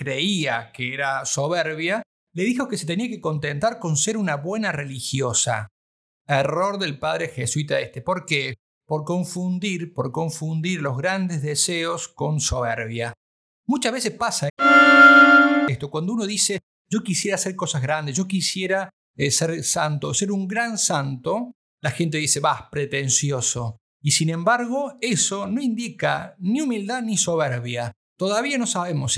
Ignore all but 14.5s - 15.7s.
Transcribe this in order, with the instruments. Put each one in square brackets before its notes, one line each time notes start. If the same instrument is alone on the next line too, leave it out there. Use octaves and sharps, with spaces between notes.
[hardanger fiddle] C#4 D4 [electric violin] F5